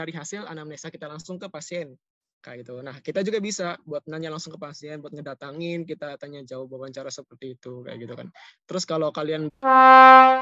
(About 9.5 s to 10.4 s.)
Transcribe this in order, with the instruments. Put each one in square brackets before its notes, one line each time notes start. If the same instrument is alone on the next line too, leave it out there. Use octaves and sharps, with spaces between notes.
[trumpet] C4